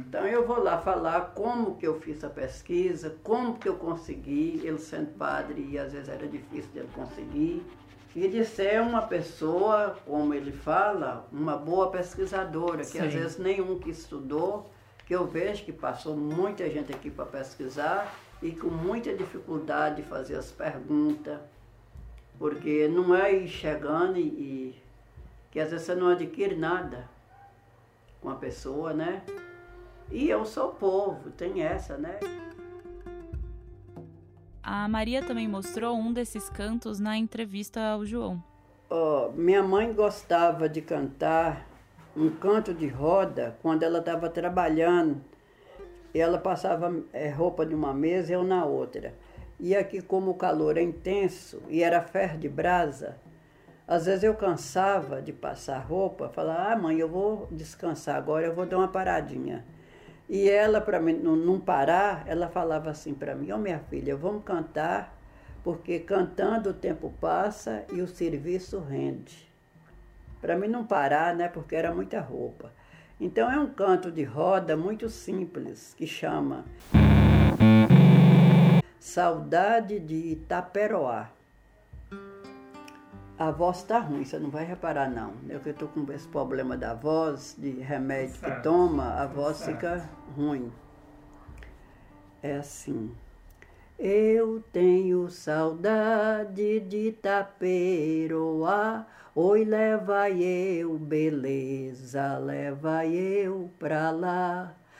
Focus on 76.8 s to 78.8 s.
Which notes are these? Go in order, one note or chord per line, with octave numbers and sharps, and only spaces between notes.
D2 G#2
A2 A3
C#3 E3 F#3